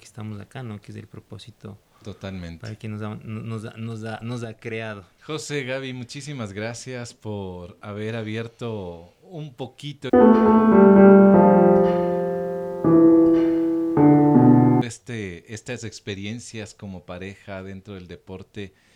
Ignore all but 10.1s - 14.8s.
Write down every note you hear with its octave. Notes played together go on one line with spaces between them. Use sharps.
B3
A3
A3
G3
G3
F3
E3
D3
B2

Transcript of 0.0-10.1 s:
que estamos acá, ¿no? Que es el propósito. Totalmente. Para que nos ha, nos, nos, ha creado. José, Gaby, muchísimas gracias por haber abierto un poquito